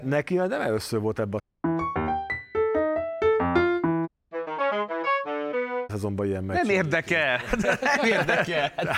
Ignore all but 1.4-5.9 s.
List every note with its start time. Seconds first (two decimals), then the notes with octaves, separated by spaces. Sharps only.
1.64 E3
1.79 C#6
1.96 D#2
2.08 G5
2.30 B6
2.55 A4
2.75 D#4
2.96 E5
3.22 A4
3.40 F2
3.55 F4
3.84 E3
4.33 E3
4.47 D#3
4.59 C#4
4.72 G#3
4.89 E3
5.04 C#5
5.26 D3
5.53 B3